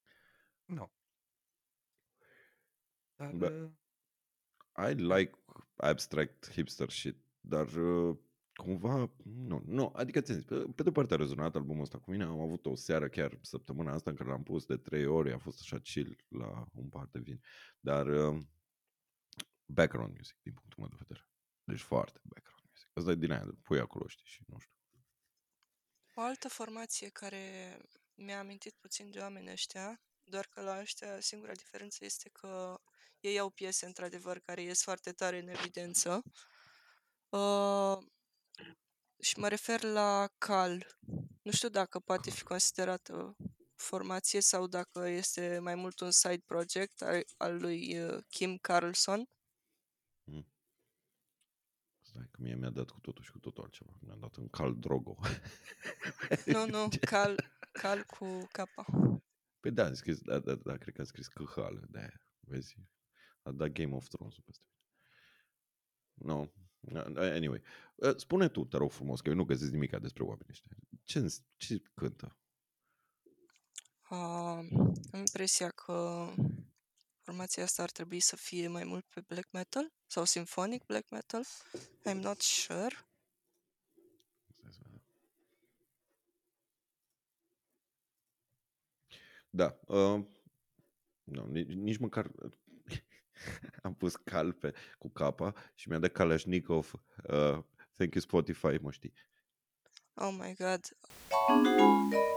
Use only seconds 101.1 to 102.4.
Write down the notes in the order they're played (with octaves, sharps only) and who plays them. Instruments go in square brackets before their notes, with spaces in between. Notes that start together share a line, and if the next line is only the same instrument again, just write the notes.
[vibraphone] C#5 E5 F#5 A5 B5 C#6
B3 C4 D4 G#4
D#4 F#4 G#4 C5 F#5
G#3 C#4 F4 G#5 B5
A#4 D5 D#5 B5